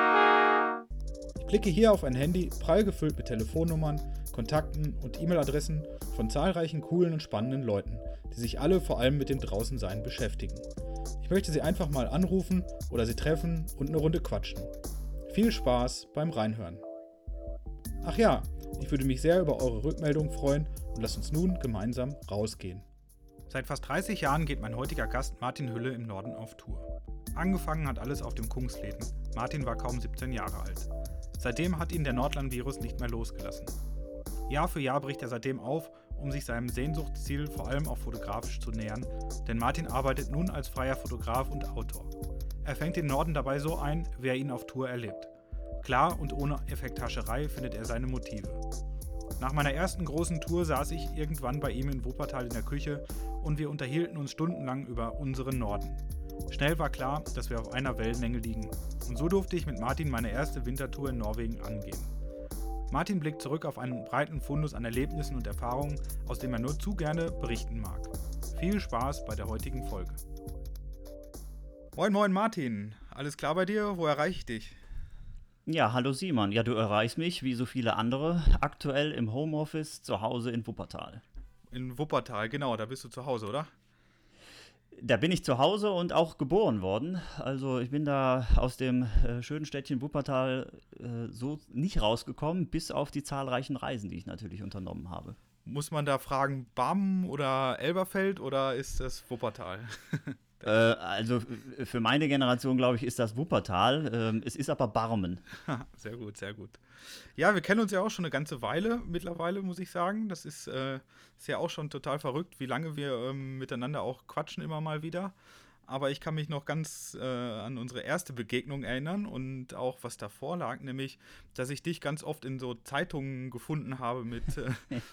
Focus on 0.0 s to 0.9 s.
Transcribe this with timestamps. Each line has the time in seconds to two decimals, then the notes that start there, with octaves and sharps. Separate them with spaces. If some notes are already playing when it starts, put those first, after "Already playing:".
Already playing: A#3 D#4 F#4
0.14 G#4